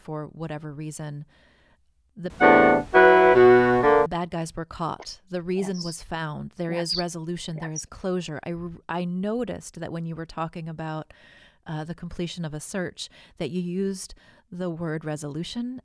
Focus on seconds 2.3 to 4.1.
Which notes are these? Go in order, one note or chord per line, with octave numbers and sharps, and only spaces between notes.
E2 A2 C3 B3 D4 F#5
F#3 E4 F#4 B4
B2 F#4
D3 A#3